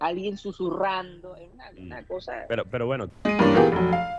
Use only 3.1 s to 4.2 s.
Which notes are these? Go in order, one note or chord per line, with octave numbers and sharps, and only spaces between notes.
G#3 D#7
G2 E3 A#3 C#4 D4
A#2 E3 A#3 B3 G4 G#4
F1 F#3
F5